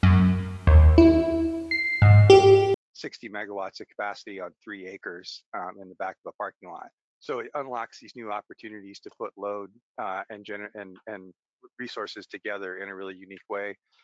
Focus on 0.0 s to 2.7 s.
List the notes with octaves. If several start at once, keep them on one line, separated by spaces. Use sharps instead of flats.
F#2
D#2
E4
C7
G#2
G4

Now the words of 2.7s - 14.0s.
60 megawatts of capacity on three acres um, in the back of a parking lot. So it unlocks these new opportunities to put load uh, and, and, and resources together in a really unique way.